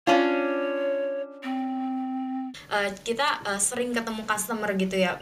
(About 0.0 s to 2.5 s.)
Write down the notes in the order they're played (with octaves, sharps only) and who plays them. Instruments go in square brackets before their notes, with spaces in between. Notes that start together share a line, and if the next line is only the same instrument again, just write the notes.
[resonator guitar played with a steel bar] C#4 D4 F4 [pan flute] C#5
[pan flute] C4